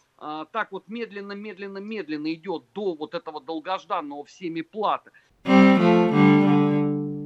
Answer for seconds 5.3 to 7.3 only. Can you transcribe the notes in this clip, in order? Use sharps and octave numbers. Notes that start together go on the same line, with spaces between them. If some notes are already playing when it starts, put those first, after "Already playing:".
G3 C4
F3 A3
D3 G3
D3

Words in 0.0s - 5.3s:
а, так вот медленно, медленно, медленно идет до вот этого долгожданного всеми плата.